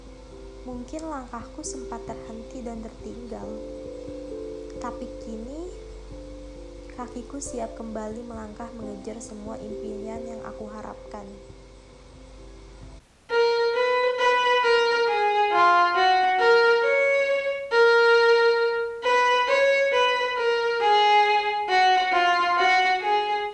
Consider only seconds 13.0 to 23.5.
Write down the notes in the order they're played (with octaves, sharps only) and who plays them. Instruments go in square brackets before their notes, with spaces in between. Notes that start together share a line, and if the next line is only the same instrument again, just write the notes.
[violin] A#4
B4
B4
A#4
G#4
F4
F#4
A#4
C#5
A#4
B4
C#5
B4
A#4
G#4
F#4
F4
F#4
G#4